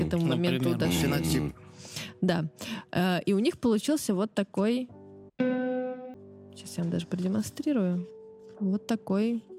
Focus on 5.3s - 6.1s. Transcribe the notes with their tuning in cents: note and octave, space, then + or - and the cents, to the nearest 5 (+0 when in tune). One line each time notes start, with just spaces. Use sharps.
B3 +45